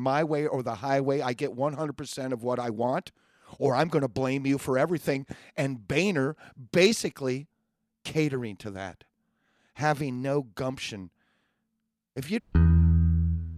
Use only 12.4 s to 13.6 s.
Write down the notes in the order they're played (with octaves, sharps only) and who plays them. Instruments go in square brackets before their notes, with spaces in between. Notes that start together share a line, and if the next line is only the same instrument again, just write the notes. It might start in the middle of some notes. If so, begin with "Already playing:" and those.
[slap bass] E2